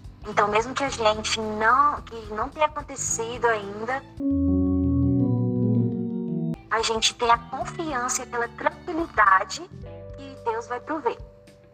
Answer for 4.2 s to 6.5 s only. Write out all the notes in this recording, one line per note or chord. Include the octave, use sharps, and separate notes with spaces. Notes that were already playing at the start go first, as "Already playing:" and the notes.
Already playing: C#4
E2
F#3
E2
B2
F#3
A#2 B3
F#3
A#2
G#3
F#3 A#3
F#3
F#3
E3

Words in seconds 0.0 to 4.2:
Então, mesmo que a gente não, que não tenha acontecido ainda,